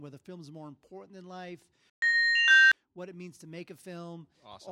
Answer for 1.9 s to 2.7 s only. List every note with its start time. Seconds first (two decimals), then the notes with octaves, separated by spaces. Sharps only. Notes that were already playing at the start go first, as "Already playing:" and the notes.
2.02 A#6
2.35 F7
2.48 G6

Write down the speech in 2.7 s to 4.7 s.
what it means to make a film Awesome.